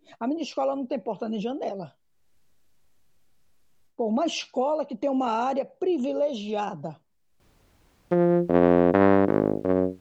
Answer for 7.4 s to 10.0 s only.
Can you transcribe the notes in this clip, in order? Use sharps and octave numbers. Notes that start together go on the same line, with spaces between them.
F3
F2
G2
G#1
F#2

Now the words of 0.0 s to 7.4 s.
A minha escola não tem porta nem janela. Pô, uma escola que tem uma área privilegiada,